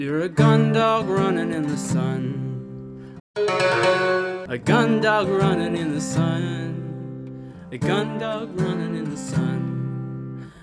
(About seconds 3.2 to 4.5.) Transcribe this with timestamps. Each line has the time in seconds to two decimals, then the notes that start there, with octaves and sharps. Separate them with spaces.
3.36 G#3
3.48 F#3
3.60 F#3
3.71 A#2
3.83 F#3